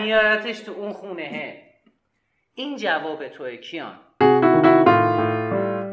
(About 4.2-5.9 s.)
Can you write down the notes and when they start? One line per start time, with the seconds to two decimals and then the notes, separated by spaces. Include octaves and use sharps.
4.21 C3 F#4 G#4
4.42 E4 F#4
4.53 D#3
4.64 E4 F#4
4.86 A2 F4
5.18 A2
5.51 G3